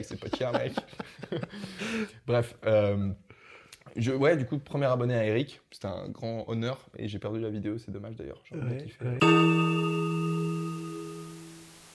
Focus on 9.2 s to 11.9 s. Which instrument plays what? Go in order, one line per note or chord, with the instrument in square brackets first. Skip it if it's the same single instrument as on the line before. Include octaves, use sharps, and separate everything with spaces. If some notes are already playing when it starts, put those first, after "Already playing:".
[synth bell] E3 E4 G#4 D#6 E7 F7